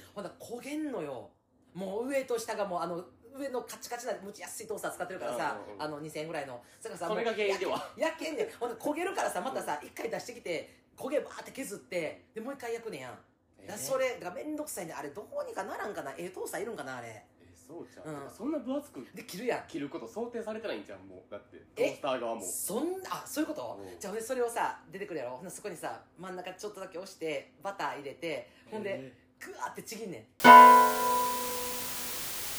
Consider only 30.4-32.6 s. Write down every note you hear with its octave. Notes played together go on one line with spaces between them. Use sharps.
B3 A4 B4 C5 D#5 F5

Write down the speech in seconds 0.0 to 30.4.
ほんなら焦げんのよ。もう上と下がもうあの上のカチカチなむち安いトースター使ってるからさ、あの2000円ぐらいの。それからさそれが原因では。もう焼けんねん。ほんで焦げるからさまたさ一回出してきて焦げバーって削ってでもう一回焼くねんやん、えー。それがめんどくさいねあれどうにかならんかな？ええトースターいるんかなあれ。えそうじゃん、うん。そんな分厚くで切るやん。切ること想定されてないんじゃんもうだってトえースター側も。そんなあそういうこと？うん。じゃあ俺それをさ出てくるやろ。そこにさ真ん中ちょっとだけ押してバター入れてほんでへグワーってちぎんねん。